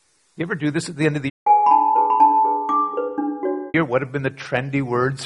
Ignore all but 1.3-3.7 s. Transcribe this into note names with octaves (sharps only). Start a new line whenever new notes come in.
G#4 B4 G#5
B5
D4 A5
G#4 B4 A5
B5
D4 A5
G#4 B4
D4 D6
G#4 B4
D4
F#4 C#5